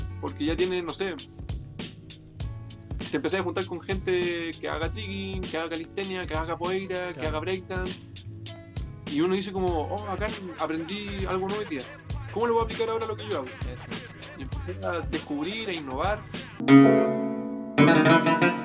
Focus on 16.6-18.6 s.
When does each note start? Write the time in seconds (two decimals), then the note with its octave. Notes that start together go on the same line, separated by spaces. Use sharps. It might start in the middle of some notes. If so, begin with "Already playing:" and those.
Already playing: C3 D#3 A#3
16.68 C#3
16.84 A3 C#4 F#4 B4 E5
17.78 D3 F#3 A#3 D#4
17.87 E3
17.95 D#3
18.05 D#3
18.09 E3
18.26 E3
18.42 F3